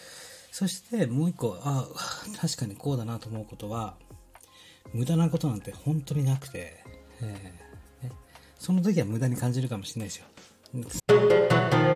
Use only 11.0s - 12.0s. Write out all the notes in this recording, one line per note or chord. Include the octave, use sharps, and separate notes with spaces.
F#3 G#3
F3 G3
E3 F#3
D#3 F3